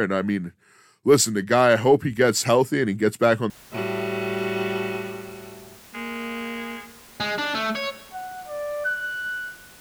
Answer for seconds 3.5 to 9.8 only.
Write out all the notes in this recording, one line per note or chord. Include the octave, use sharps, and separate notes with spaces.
A2 G3 F#4
G#3 A#3
G#3
D4
A3
C#5
F#5
D5
F#6